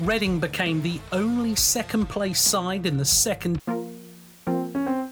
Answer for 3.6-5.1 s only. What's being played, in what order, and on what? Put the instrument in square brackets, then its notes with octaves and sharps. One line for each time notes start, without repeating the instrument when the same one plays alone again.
[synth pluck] F3 A#3 F4 A#4
[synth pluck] F3 A#3 F4 A#4 [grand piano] C4
[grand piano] C#4
C4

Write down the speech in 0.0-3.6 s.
Reading became the only second place side in the second